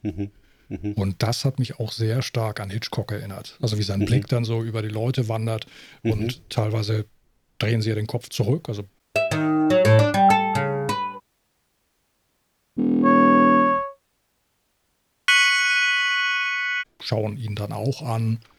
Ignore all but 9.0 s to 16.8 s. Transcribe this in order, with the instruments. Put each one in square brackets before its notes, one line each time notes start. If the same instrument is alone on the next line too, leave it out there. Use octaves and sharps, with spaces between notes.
[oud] E5
D#3
F#3
A2
D4
G3
A4
C#3
B4
[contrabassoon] E1
[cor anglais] C#5
[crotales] C#6 F#6 B6 C#7 D#7 F#7